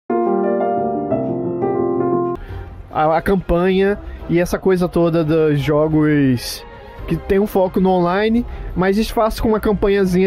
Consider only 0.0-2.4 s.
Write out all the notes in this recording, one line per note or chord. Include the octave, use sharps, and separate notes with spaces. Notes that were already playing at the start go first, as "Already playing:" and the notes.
A#3 F4
G3 G4
A#3 D5
A#3 F5
D2
D3
C2 E5
F3
F3
C2 G4
C2 F4
C3 F4
F3 F4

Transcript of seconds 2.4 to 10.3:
A, a, campanha e essa coisa toda dos jogos que tem um foco no online, mas disfarça com uma campanhazinha